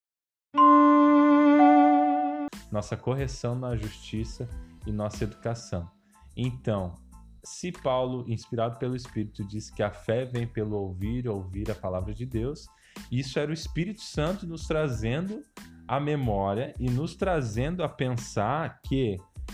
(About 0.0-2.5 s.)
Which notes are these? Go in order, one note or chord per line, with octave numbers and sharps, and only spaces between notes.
D4 C6
F#5